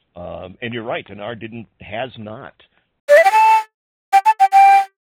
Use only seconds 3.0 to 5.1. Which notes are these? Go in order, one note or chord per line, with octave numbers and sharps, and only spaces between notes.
D5
E5
G5
A5
G5
A5
G5
G5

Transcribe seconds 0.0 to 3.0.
Um, and you're right, Dennard didn't has not